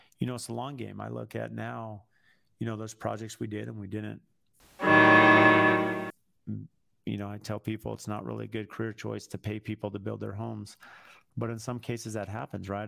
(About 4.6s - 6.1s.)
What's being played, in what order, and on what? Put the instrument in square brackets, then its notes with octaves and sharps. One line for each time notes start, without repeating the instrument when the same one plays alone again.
[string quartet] A2 D#3 F#3 G3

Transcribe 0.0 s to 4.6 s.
you know, it's a long game. I look at now, you know, those projects we did and we didn't.